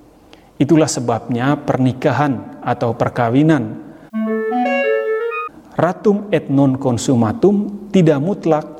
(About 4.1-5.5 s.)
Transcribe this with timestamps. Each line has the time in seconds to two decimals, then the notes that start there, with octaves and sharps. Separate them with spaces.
4.13 A3
4.27 A4
4.52 B3
4.65 C#5
4.84 A4
5.04 A4
5.19 A#4
5.31 D#6